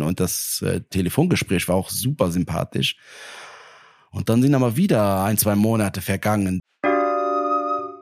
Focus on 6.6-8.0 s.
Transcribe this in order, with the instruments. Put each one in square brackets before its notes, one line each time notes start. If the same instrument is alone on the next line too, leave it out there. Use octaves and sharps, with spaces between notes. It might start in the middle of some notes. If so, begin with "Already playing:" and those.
[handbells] D4 F#4 G4 [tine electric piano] D5 F5 [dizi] D#6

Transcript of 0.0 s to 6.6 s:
Und das äh, Telefongespräch war auch super sympathisch. Und dann sind aber wieder ein, zwei Monate vergangen.